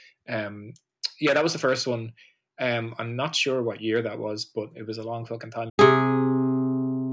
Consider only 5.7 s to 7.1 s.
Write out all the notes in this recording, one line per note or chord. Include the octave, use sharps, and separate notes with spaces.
C3 G#4